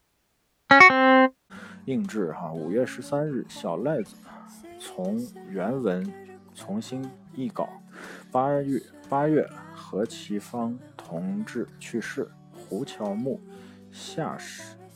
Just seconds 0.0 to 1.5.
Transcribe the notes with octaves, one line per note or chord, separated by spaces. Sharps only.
C#4
F#4
C4